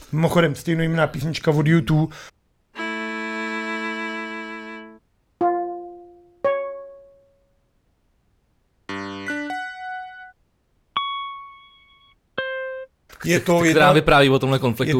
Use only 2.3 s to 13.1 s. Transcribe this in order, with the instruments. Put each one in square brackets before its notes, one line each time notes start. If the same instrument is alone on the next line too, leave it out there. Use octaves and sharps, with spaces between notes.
[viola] A3 E4
[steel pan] F4
C#5
[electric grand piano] G2
D4 F#6 B6
F#5
[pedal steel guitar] C#6
C5